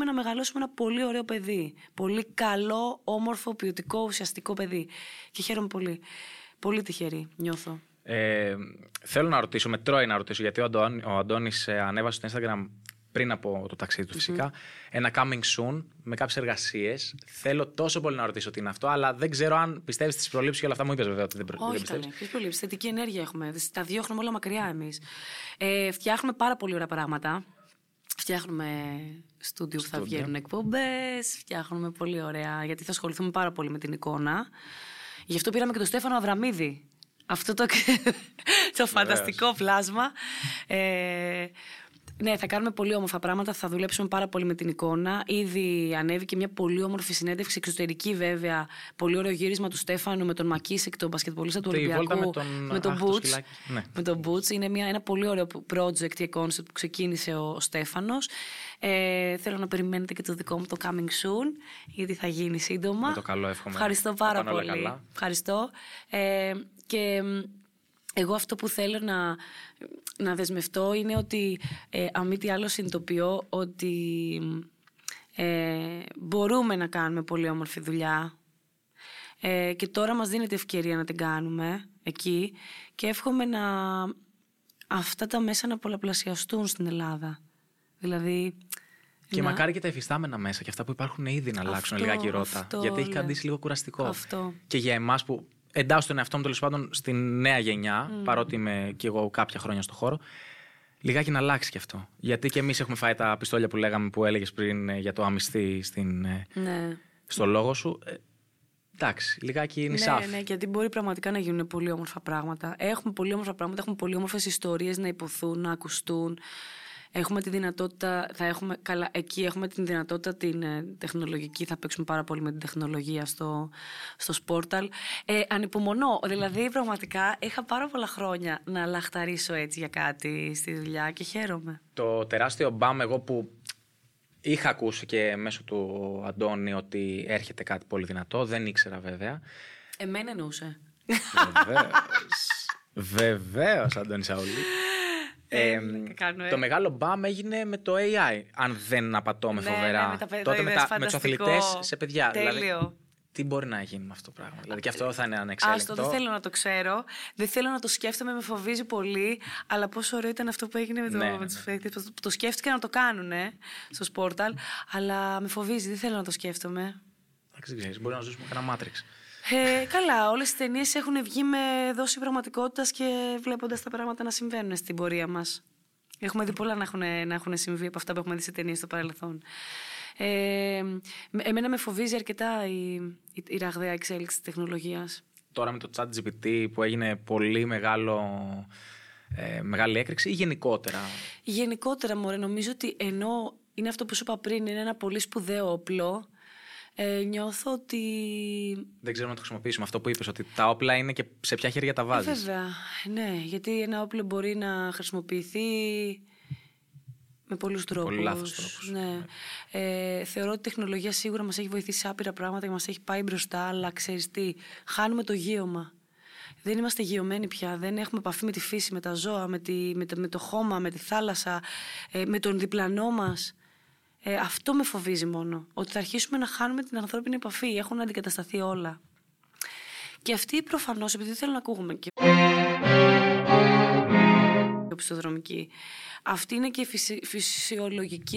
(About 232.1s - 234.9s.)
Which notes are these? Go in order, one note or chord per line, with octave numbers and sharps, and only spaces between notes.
F3 C4 F4 C5
C3 G3 C#4 G4 C#5
C#3 G#3 C#4 G4
C3 F3 G#3 D#4